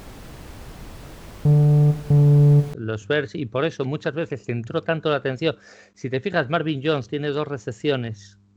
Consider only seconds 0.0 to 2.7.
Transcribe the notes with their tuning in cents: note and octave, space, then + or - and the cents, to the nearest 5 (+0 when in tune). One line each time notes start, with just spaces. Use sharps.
D3 +10
D3 -20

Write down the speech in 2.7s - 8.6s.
Los Bears, y por eso muchas veces centró tanto la atención. Si te fijas, Marvin Jones tiene dos recepciones